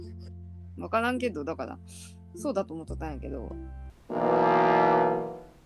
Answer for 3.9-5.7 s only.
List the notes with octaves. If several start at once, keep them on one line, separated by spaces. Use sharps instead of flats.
B1 B2 E3 A#3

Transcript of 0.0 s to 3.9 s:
分からんけどだからそうだと思っとったんやけど